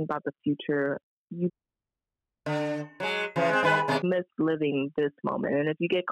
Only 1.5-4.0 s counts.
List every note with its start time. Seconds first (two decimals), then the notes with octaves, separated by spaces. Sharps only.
2.46 D3
3.00 F#3 G#3
3.36 C#3 E3 F3
3.49 G#3 C4
3.63 G2 D#3 B4
3.88 D#2 B2 G#3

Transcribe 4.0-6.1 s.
miss living this moment. And if you get